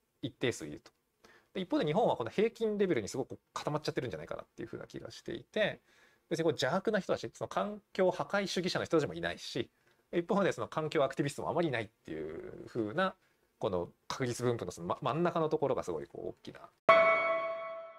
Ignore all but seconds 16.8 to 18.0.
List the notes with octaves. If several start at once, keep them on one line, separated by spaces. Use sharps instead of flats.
E5 C#6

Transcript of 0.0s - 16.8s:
一定数いると。で一方で日本はこの平均レベルにすごく固まっちゃってるんじゃないかなっていうふうな気がしていて別にこう邪悪な人たちその環境破壊主義者の人たちもいないし一方でその環境アクティビストもあまりいないっていうふうなこの確率分布のその真ん中のところがすごいこう大きな